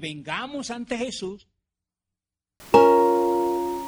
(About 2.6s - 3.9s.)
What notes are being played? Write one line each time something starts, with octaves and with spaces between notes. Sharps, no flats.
C#4 F4 A#4 A#5